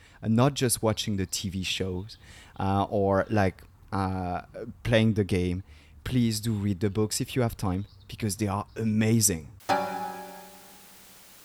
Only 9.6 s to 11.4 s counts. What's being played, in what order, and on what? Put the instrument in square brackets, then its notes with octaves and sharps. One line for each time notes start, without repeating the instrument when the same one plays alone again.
[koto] F#3 G3 D5 G#5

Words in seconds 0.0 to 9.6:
and not just watching the TV shows uh, or like uh, playing the game. Please do read the books if you have time because they are amazing.